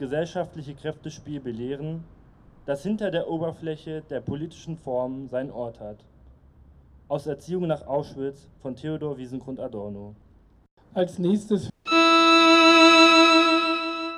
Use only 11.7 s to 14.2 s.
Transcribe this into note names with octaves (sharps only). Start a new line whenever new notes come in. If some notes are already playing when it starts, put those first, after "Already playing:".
E4 E6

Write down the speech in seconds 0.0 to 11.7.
gesellschaftliche Kräftespiel belehren, das hinter der Oberfläche der politischen Formen seinen Ort hat. Aus Erziehung nach Auschwitz von Theodor Wiesengrund Adorno. Als nächstes